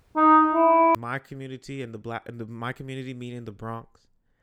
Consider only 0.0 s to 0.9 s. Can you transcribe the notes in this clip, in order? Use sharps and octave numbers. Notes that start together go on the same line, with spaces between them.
D#4
E4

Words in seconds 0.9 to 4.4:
my community and the black and the my community meaning the Bronx